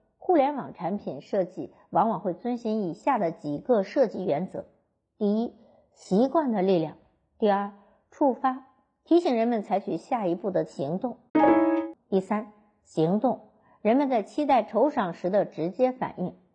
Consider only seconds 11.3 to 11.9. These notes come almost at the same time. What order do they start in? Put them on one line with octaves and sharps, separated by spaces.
D#4 G#5 C#5 E4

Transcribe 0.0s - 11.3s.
互联网产品设计往往会遵循以下的几个设计原则：第一，习惯的力量。第二，触发提醒人们采取下一步的行动；